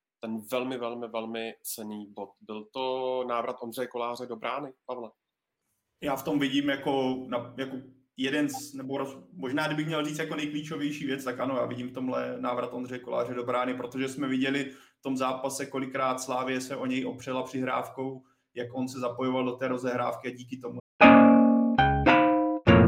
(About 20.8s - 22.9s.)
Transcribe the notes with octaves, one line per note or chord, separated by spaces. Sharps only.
A#3 C#4 C5 D5 D#5 G#5
C#2 G5
D#4 C5 F5 A#5 B5
B1 F2 A2 F3 A#3 C#5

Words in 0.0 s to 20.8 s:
ten velmi, velmi, velmi cený bod. Byl to návrat Ondřeje Koláře do brány, Pavle? Já v tom vidím jako, jako jeden z, nebo roz, možná kdybych měl říct jako nejklíčovější věc, tak ano, já vidím v tomhle návrat Ondřeje Koláře do brány, protože jsme viděli v tom zápase, kolikrát Slávě se o něj opřela přihrávkou, jak on se zapojoval do té rozehrávky a díky tomu